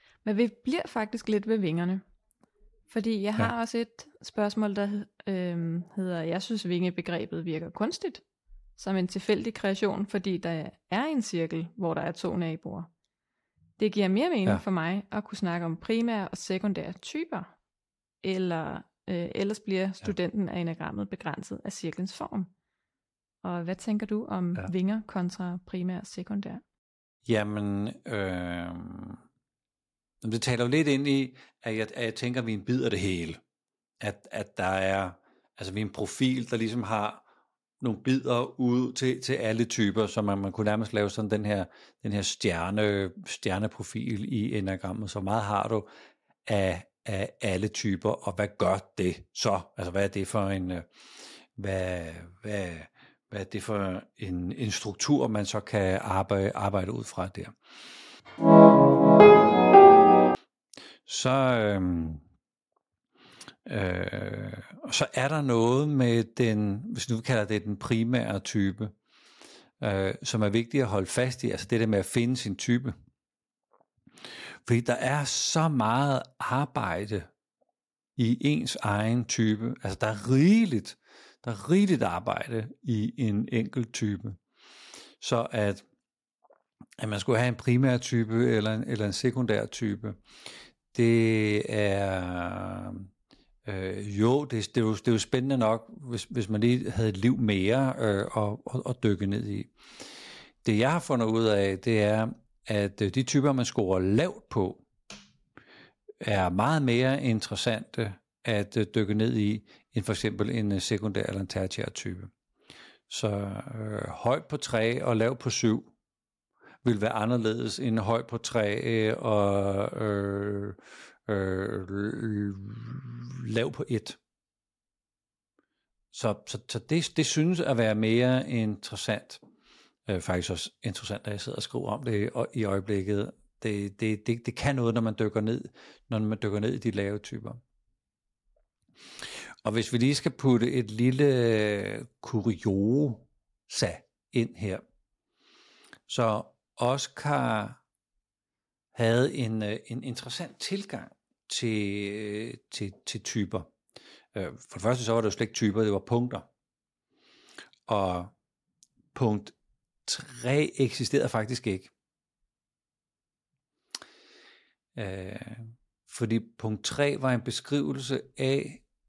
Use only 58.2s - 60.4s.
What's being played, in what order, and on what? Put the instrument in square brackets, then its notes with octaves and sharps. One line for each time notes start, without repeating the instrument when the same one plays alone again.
[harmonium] E3 G#3 C#4 E4
C#3
E3 G#3 C#4 E4
[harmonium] A2 [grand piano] G#4
[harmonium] F#3 B3 D#4
[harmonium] A2 [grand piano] G4
[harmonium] F#3 B3 D#4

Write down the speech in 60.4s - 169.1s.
Så, øhm, øh, så er der noget med den, hvis nu kalder det den primære type, øh, som er vigtigt at holde fast i, altså det der med at finde sin type. Fordi der er så meget arbejde i ens egen type. Altså der er rigeligt, der er rigeligt arbejde i en enkelt type. Så at, at man skulle have en primær type eller en, eller en sekundær type, det er øh, jo, det, det, er jo, det er jo spændende nok, hvis, hvis man lige havde et liv mere øh, at, at, at dykke ned i. Det jeg har fundet ud af, det er, at øh, de typer, man scorer lavt på, er meget mere interessante at øh, dykke ned i, end for eksempel en øh, sekundær eller en tertiær type. Så øh, høj på 3 og lav på 7 vil være anderledes end høj på 3 øh, og øh, øh, lav på 1. Så, så, så det, det synes at være mere interessant. Øh, faktisk også interessant, at jeg sidder og skriver om det i øjeblikket. Det, det, det, det kan noget, når man dykker ned, når man dykker ned i de lave typer. Og hvis vi lige skal putte et lille kuriosa ind her, så Oscar havde en, øh, en interessant tilgang til, til, til typer. Øh, for det første så var det jo slet ikke typer, det var punkter. Og punkt 3 eksisterede faktisk ikke. Øh, fordi punkt 3 var en beskrivelse af